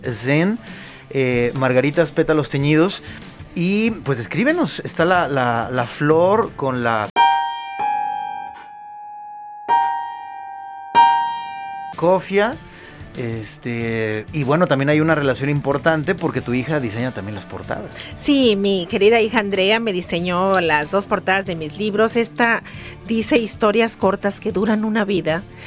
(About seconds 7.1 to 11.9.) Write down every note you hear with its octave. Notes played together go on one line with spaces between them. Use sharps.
G5 A#5
G#5
G5 A#5
G5 A#5